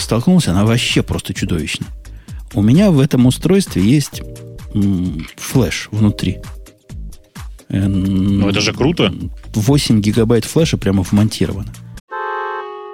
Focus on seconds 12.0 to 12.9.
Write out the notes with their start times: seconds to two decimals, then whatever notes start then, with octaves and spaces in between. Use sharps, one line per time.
12.11 F#4 G#4 A4 C5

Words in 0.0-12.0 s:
столкнулся, она вообще просто чудовищная. У меня в этом устройстве есть м, флеш внутри. Ну, это же круто. 8 гигабайт флеша прямо вмонтировано.